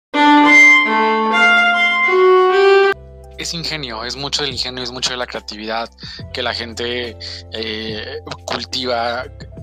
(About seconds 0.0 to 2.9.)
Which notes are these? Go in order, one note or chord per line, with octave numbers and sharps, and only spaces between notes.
D4
C6
A3
F5
C6
F#4
G4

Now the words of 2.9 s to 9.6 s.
Es ingenio, es mucho del ingenio, es mucho de la creatividad que la gente eh, cultiva